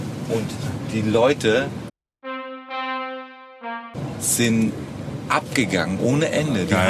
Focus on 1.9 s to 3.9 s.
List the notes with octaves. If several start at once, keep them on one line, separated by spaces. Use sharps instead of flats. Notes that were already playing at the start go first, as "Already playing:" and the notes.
C4
C4
A#3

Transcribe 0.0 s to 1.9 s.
Und die Leute